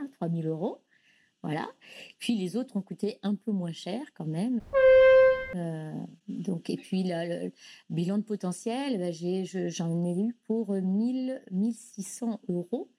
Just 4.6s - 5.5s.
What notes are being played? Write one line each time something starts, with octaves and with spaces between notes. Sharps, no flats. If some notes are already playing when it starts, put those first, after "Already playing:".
C5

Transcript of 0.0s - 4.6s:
hein, 3000 euros. Voilà. Puis les autres ont coûté un peu moins cher quand même.